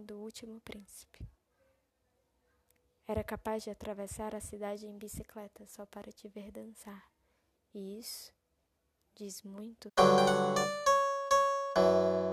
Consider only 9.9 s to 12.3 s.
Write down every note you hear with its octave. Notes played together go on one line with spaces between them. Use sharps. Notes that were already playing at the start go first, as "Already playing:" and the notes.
G2 D3 F#3 G5
G5
F#5
D5
C#5
C#5
F#2 E3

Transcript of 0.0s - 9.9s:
do último príncipe. Era capaz de atravessar a cidade em bicicleta só para te ver dançar. E isso diz muito